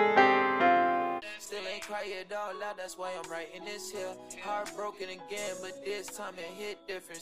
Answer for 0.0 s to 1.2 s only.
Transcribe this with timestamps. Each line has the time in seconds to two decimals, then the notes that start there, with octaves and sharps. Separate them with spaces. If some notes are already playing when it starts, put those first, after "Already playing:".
Already playing: G#3 G#4 A4
0.16 C4 G4
0.60 C4 F4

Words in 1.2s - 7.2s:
Still ain't cry it all out, that's why I'm writing this here. Heartbroken again, but this time it hit different.